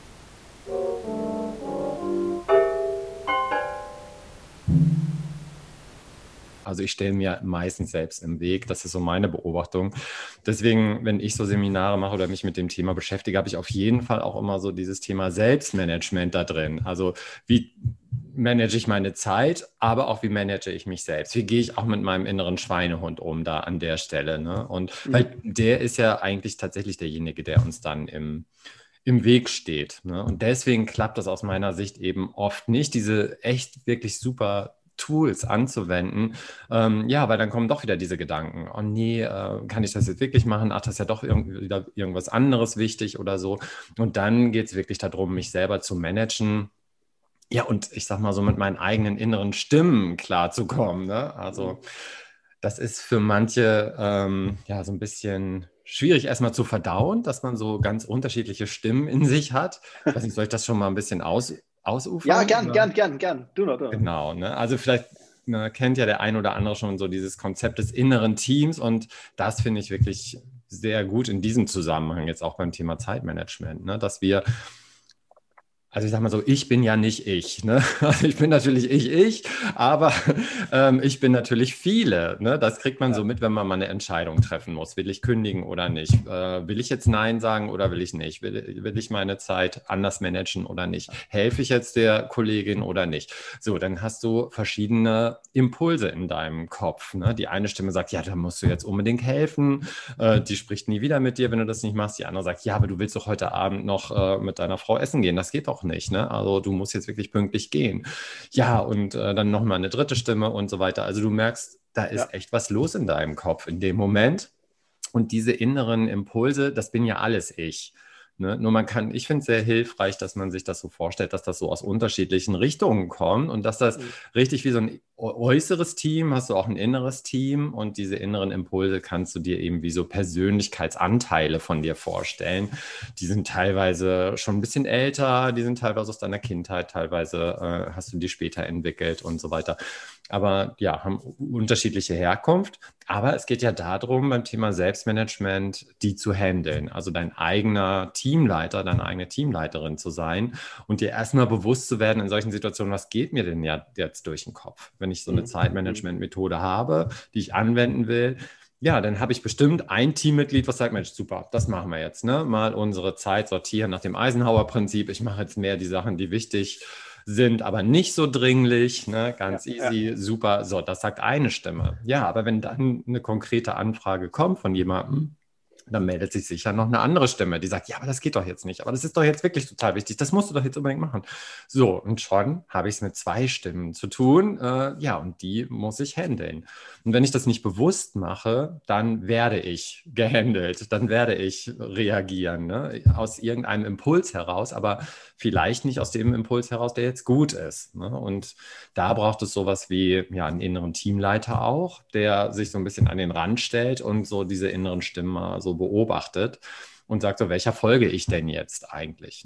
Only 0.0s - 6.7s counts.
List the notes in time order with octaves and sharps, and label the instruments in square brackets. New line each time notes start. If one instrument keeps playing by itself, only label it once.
[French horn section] A#3 F#4 G4 A#4 C5 C#5
G2 D#3 A3
D3 D#3 F3 G3 C#4
G2 F4
[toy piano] G4 G#4 A#4 C5 E5 G#5
C5 G5 C6
B4 C5 D5 G#5
[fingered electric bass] D3 E3 B3 C4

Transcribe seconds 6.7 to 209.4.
Also ich stelle mir meistens selbst im Weg. Das ist so meine Beobachtung. Deswegen, wenn ich so Seminare mache oder mich mit dem Thema beschäftige, habe ich auf jeden Fall auch immer so dieses Thema Selbstmanagement da drin. Also wie manage ich meine Zeit, aber auch wie manage ich mich selbst? Wie gehe ich auch mit meinem inneren Schweinehund um da an der Stelle? Ne? Und mhm. weil der ist ja eigentlich tatsächlich derjenige, der uns dann im, im Weg steht. Ne? Und deswegen klappt das aus meiner Sicht eben oft nicht, diese echt wirklich super Tools anzuwenden. Ähm, ja, weil dann kommen doch wieder diese Gedanken. Oh nee, äh, kann ich das jetzt wirklich machen? Ach, das ist ja doch irgendwie wieder irgendwas anderes wichtig oder so. Und dann geht es wirklich darum, mich selber zu managen ja, und ich sag mal so mit meinen eigenen inneren Stimmen klarzukommen. Ne? Also das ist für manche ähm, ja so ein bisschen schwierig erstmal zu verdauen, dass man so ganz unterschiedliche Stimmen in sich hat. Ich weiß nicht, soll ich das schon mal ein bisschen aus, ausufern? Ja, gern, oder? gern, gern, gern. Du noch, du. Genau, ne? Also vielleicht ne, kennt ja der ein oder andere schon so dieses Konzept des inneren Teams und das finde ich wirklich sehr gut in diesem Zusammenhang, jetzt auch beim Thema Zeitmanagement, ne? dass wir also ich sag mal so, ich bin ja nicht ich. Ne? Also ich bin natürlich ich, ich, aber ähm, ich bin natürlich viele. Ne? Das kriegt man ja. so mit, wenn man mal eine Entscheidung treffen muss. Will ich kündigen oder nicht? Äh, will ich jetzt Nein sagen oder will ich nicht? Will, will ich meine Zeit anders managen oder nicht? Helfe ich jetzt der Kollegin oder nicht? So, dann hast du verschiedene Impulse in deinem Kopf. Ne? Die eine Stimme sagt, ja, da musst du jetzt unbedingt helfen. Äh, die spricht nie wieder mit dir, wenn du das nicht machst. Die andere sagt, ja, aber du willst doch heute Abend noch äh, mit deiner Frau essen gehen. Das geht doch auch nicht. Ne? Also du musst jetzt wirklich pünktlich gehen. Ja, und äh, dann nochmal eine dritte Stimme und so weiter. Also du merkst, da ist ja. echt was los in deinem Kopf in dem Moment. Und diese inneren Impulse, das bin ja alles ich. Ne? Nur man kann, ich finde es sehr hilfreich, dass man sich das so vorstellt, dass das so aus unterschiedlichen Richtungen kommt und dass das mhm. richtig wie so ein äußeres Team, hast du auch ein inneres Team und diese inneren Impulse kannst du dir eben wie so Persönlichkeitsanteile von dir vorstellen. Die sind teilweise schon ein bisschen älter, die sind teilweise aus deiner Kindheit, teilweise äh, hast du die später entwickelt und so weiter aber ja, haben unterschiedliche Herkunft. Aber es geht ja darum, beim Thema Selbstmanagement, die zu handeln. Also dein eigener Teamleiter, deine eigene Teamleiterin zu sein und dir erstmal bewusst zu werden in solchen Situationen, was geht mir denn ja jetzt durch den Kopf, wenn ich so eine mhm. Zeitmanagement-Methode habe, die ich anwenden will. Ja, dann habe ich bestimmt ein Teammitglied, was sagt, Mensch, super, das machen wir jetzt. Ne? Mal unsere Zeit sortieren nach dem Eisenhower-Prinzip. Ich mache jetzt mehr die Sachen, die wichtig sind aber nicht so dringlich, ne? ganz ja, easy, ja. super. So, das sagt eine Stimme. Ja, aber wenn dann eine konkrete Anfrage kommt von jemandem, dann meldet sich sicher noch eine andere Stimme, die sagt, ja, aber das geht doch jetzt nicht, aber das ist doch jetzt wirklich total wichtig, das musst du doch jetzt unbedingt machen. So, und schon habe ich es mit zwei Stimmen zu tun, äh, ja, und die muss ich handeln. Und wenn ich das nicht bewusst mache, dann werde ich gehandelt, dann werde ich reagieren, ne? aus irgendeinem Impuls heraus, aber vielleicht nicht aus dem Impuls heraus, der jetzt gut ist. Ne? Und da braucht es sowas wie ja, einen inneren Teamleiter auch, der sich so ein bisschen an den Rand stellt und so diese inneren Stimmen mal so beobachtet und sagt so, welcher folge ich denn jetzt eigentlich?